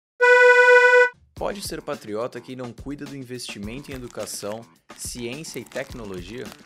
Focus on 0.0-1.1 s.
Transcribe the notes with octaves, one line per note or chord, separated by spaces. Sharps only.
B4